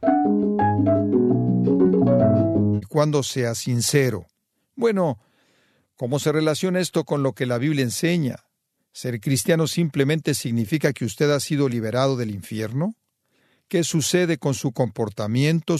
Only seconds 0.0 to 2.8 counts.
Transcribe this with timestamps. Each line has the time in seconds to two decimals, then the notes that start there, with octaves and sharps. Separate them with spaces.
0.03 E5
0.06 D4 F#5
0.25 G#3
0.42 G#3
0.59 G#2 G#5
0.78 D4
0.86 E5
0.95 G#3
1.12 B2 F#4
1.30 B1
1.48 F#3
1.66 C#4 G#4
1.80 F#4
1.84 F#3
1.93 G#4
2.01 B1
2.07 C#5
2.20 G#2 E5
2.38 E3
2.55 G#2